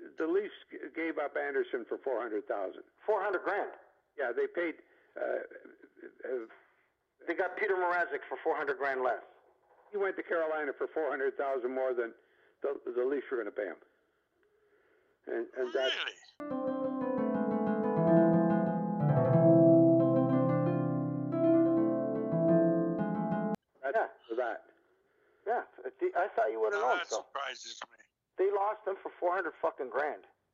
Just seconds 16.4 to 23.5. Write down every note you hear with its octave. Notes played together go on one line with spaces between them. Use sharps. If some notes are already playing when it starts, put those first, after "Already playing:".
Already playing: D4
C4
C4
C4
B3
A3
G#3
A3
G#3
B3
E3
F3
G#3
F3
G#3
G#3
D3
C3
B2
C3
E3
C4
C4
C4 D4
D4
F4
E4
F4
D4
C4
A3
A3
E3
F3
G#3
A3
G#3